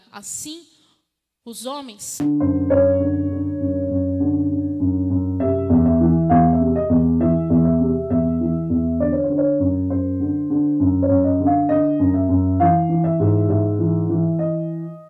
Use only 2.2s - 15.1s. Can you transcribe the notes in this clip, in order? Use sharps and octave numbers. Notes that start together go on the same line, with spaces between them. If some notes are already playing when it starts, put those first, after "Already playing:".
Already playing: D3
F#2 C5
F#2 C#5
D3
D3
F#2
F#2
D3
D3
F#2
F#2
C3 E5
E2
E5
E3
E2 F5
E5
C3
D#5
E2
E3 E5
E2
E5
C3
E2 E5
E3
E2
D3 D5
C#5
C5
D3
C#5
F#2
F#2 C5
D3
D3
F#2
C#5
F#2
D#5
D3
F5
D3 D#5
F#2
E5
F#2
E3 F5
E3
E5
G#2
G#2 E5
E3
E3
D#5